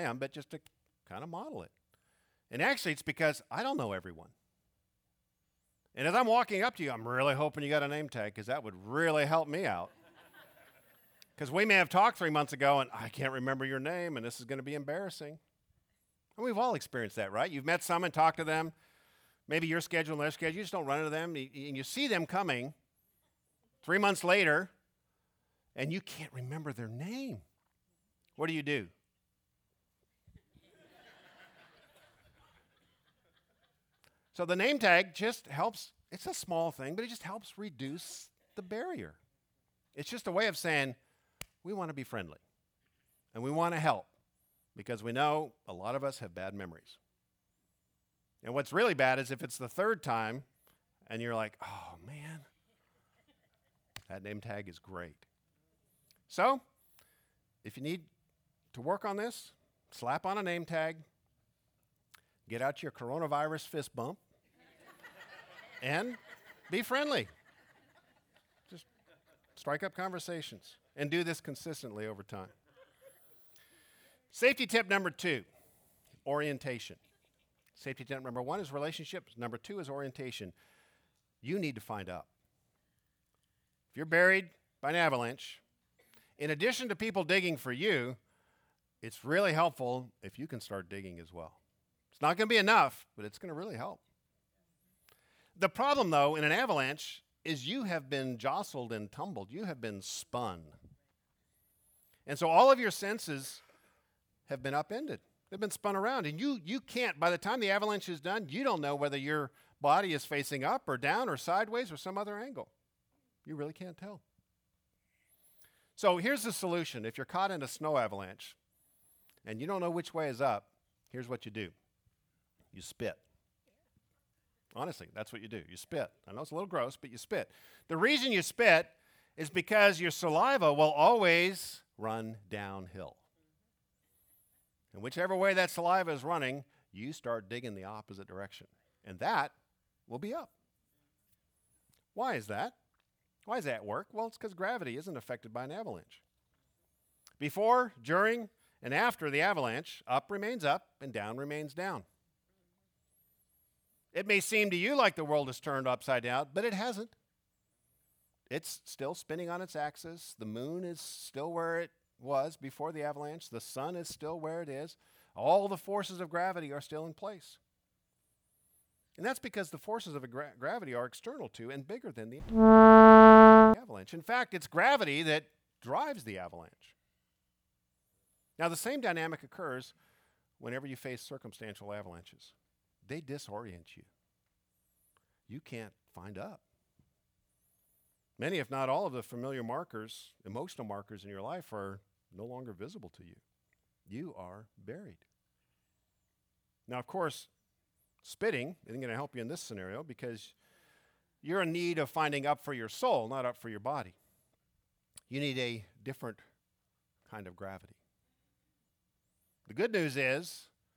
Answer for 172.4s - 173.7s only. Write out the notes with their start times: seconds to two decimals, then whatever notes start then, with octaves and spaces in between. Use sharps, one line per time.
172.51 A3